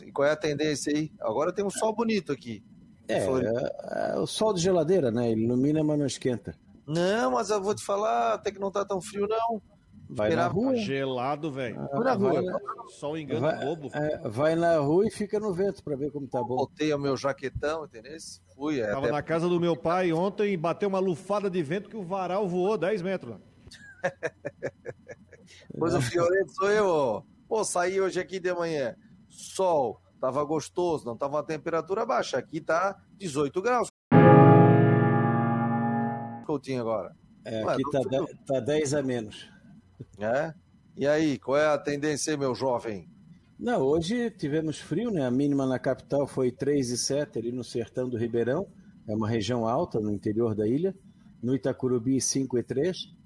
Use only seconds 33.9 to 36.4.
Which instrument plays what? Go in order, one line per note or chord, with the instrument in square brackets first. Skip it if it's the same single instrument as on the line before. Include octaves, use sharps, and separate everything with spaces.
[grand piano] A#2 C#3 E3 F3